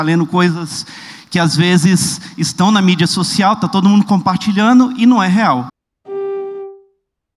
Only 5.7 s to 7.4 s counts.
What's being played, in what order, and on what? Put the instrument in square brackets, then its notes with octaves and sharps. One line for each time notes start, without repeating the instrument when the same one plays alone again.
[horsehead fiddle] G4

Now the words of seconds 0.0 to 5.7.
lendo coisas que às vezes estão na mídia social, está todo mundo compartilhando e não é real.